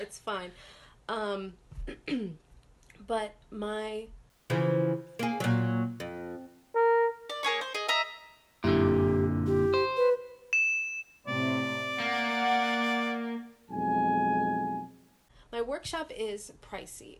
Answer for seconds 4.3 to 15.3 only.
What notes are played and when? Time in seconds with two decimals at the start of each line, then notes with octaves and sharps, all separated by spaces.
4.50 C#3 E3 F3
5.19 A#3 G#4
5.40 A#2 F#3
6.00 F2
6.75 A#4
7.30 D5
7.43 A#3 G#4 C#5 C#6
7.61 C5
7.75 G#4 D#5
7.88 D#5 E5 A#5
8.64 G1 F#2 A#2 D3 E4 G4
9.46 G4
9.74 C5
9.97 B4
10.53 E7
11.28 A2 C3 D5
12.00 A#3 F#5
13.71 B1 F2 G#3 G#5